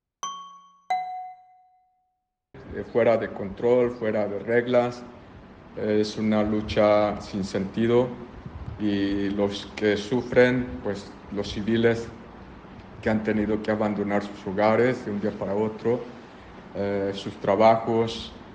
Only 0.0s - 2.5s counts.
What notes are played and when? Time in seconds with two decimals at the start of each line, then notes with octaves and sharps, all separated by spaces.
0.23 C#6
0.90 F#5